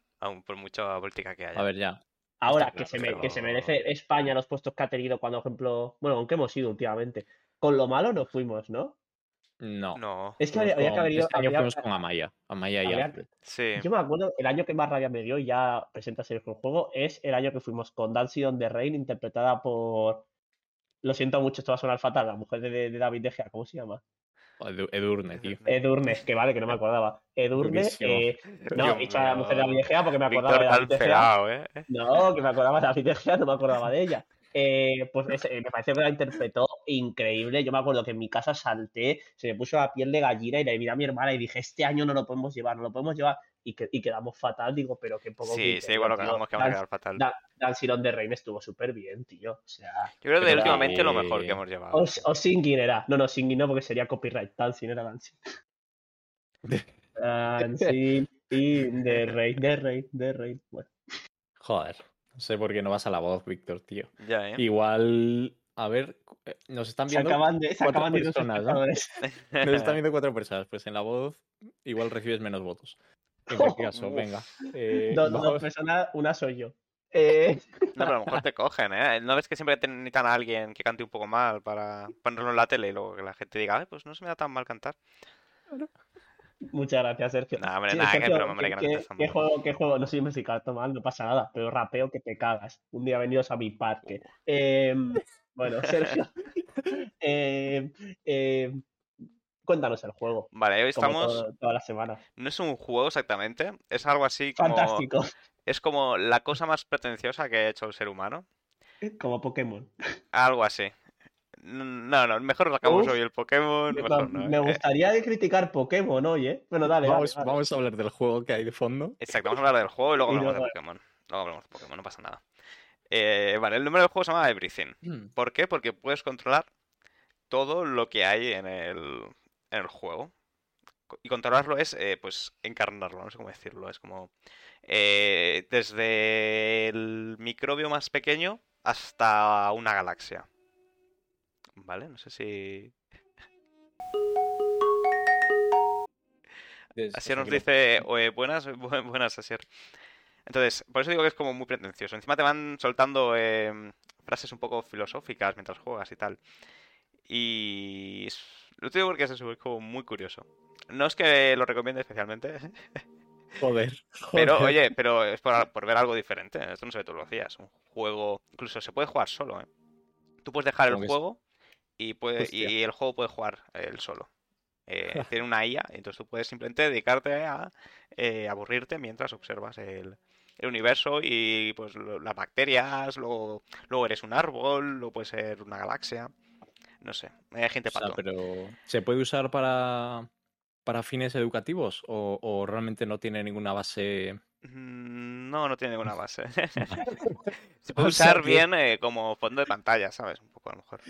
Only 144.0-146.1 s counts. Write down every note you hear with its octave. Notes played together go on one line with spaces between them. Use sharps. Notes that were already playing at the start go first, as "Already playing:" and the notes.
Already playing: F#5
G#4
F#5
G#4
G#4 C#6
F#5
A#6
F#5 A#6
A#6
G#4
F#5 A#5